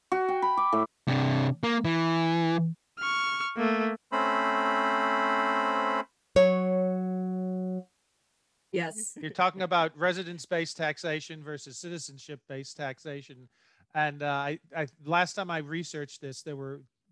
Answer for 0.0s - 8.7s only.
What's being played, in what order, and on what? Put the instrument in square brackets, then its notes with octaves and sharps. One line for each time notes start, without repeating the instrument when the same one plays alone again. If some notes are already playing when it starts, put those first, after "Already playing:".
[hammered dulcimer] F#4
G5
B5
D6
A2
[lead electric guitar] C3 D4
A#3
E3
[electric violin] C#6 F6
A3 A#3
[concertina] A3 C4 C#4 C5 B5
[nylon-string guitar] F#3 C#5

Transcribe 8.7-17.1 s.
Yes. You're talking about residence-based taxation versus citizenship-based taxation, and uh, I, I last time I researched this, there were